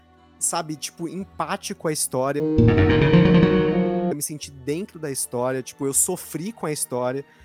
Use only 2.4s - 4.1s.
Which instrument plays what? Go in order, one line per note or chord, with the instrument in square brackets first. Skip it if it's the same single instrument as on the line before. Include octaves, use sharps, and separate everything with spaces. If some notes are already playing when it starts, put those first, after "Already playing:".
Already playing: [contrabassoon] D#3
[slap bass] A#2
G#2
F#2
A#2
C#3
F3
F#3
F3
F#3
[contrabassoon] F3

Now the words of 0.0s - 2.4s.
sabe, tipo, empático com a história.